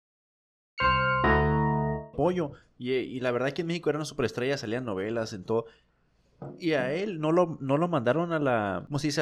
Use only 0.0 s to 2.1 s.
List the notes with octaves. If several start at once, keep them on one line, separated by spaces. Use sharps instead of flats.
C2 C5 F6 C#7
D2 A3 E4 F#4 D#5 A#5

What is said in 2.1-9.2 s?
apoyo. Y, y la verdad que en México era una superestrella, salían novelas, en todo. Y a él no lo, no lo mandaron a la, ¿cómo se dice?